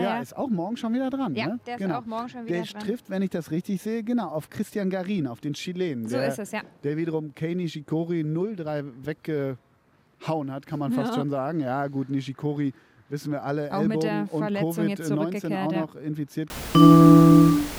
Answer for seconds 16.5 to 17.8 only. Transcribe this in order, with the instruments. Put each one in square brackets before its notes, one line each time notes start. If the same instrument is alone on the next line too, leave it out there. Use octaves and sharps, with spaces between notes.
[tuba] E3 [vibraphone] D4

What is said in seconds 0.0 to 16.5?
ja, ist auch morgen schon wieder dran. Ja, ne? der ist genau. auch morgen schon wieder der dran. trifft, wenn ich das richtig sehe, genau, auf Christian Garin, auf den Chilenen. So der, ist es, ja. Der wiederum Kei Nishikori 0-3 weggehauen hat, kann man fast Ja. schon sagen. Ja, gut, Nishikori wissen wir alle, Auch Ellbogen mit der und Verletzung jetzt Covid-19 zurückgekehrt, auch noch infiziert